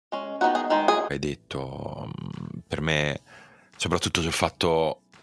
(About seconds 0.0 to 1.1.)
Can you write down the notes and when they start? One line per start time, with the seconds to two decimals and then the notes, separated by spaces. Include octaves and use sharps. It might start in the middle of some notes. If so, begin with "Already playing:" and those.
0.12 G#3 C#4
0.41 D#3 G#3 B3 D#4 F#4
0.55 G#4
0.70 D#3 G#3 D#4
0.88 G#4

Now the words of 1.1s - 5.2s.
hai detto. Per me, soprattutto sul fatto